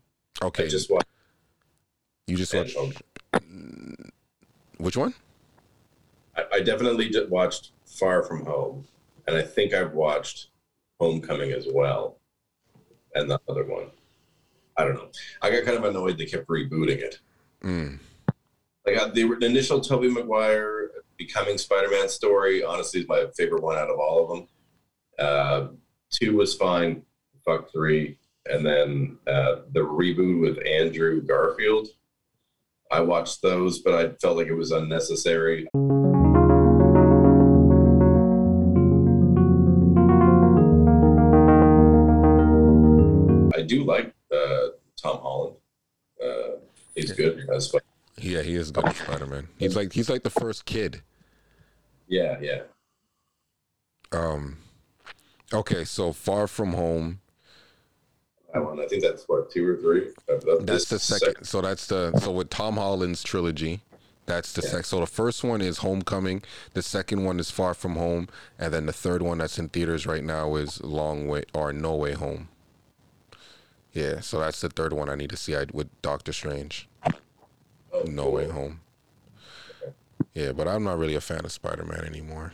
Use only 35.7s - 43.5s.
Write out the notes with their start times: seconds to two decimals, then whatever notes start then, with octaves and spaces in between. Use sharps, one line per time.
35.74 C#3
35.90 C#3
36.04 F#3
36.14 C#4
36.20 D#2 D#4
36.34 C#3 F4
36.49 C#3
36.65 A#3
36.80 F#3
36.95 F#3 D#4
37.11 C#3
37.25 C#3
37.40 C#3
37.55 D#2
37.70 F#3
37.86 A#3
38.00 F#3
38.15 A#3
38.31 A#3
38.46 F2
38.61 F2
38.76 C#3 F4
38.91 C#3
39.06 A#3
39.22 F3
39.37 F2 F#4
39.51 F2
39.67 F3
39.82 F2
39.97 A#3 F4
40.09 A#3 F#4
40.21 F4
40.27 F3
40.42 A#3
40.57 D#3 G#4
40.72 D#2
40.87 A#3
41.02 D#3
41.18 A#3
41.33 D#3
41.48 D#3
41.62 D#3
41.78 D#2
41.93 A#3
42.09 A#3
42.23 D#3
42.38 D#2 A#4
42.53 D#2
42.69 D#2
42.84 D#3
42.98 F#2 G#4
43.13 F#2
43.28 A#3 F#4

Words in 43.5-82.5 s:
I do like uh, Tom Holland. Uh, he's good as Spider- yeah he is good at spider-man he's like he's like the first kid Yeah, yeah. um okay so far from home That one. I think that's what two or three. Of, of That's the this second. So that's the so with Tom Holland's trilogy. That's the Yeah. sec. So the first one is Homecoming. The second one is Far From Home, and then the third one that's in theaters right now is Long Way or No Way Home. Yeah, so that's the third one I need to see I, with Doctor Strange. No. Way Home. Yeah, but I'm not really a fan of Spider Man anymore.